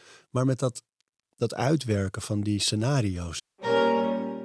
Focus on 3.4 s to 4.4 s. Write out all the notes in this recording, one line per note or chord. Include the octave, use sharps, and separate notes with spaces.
A#2 G3 C#4 A#4